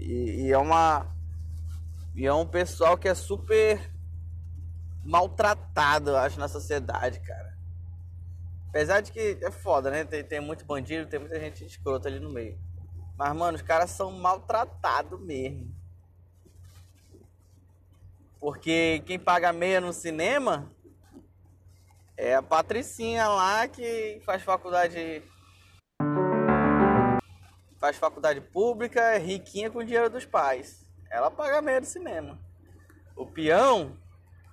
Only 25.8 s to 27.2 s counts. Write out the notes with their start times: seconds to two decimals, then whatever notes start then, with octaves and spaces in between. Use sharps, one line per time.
26.00 D3
26.16 F#3
26.32 A3
26.48 D2
26.64 D3
26.80 G3
26.96 B2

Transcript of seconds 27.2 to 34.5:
faz faculdade pública, é riquinha com o dinheiro dos pais. Ela paga do cinema. O peão,